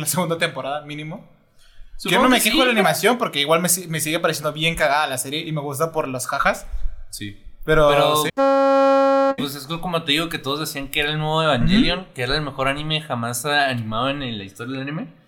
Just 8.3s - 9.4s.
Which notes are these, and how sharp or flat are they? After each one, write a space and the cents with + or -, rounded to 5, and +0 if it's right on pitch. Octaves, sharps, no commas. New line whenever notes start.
C#4 -30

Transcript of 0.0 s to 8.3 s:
la segunda temporada, mínimo. Yo no me quejo de la animación porque igual me, me, sigue pareciendo bien cagada la serie y me gusta por los jajas. Sí. Pero, Pero ¿sí?